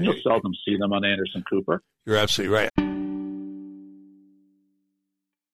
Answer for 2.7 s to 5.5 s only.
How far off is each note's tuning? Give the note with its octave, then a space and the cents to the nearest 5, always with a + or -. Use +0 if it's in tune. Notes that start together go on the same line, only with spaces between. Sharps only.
G3 -45 D4 +0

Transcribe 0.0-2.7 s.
You'll seldom see them on Anderson Cooper. You're absolutely right.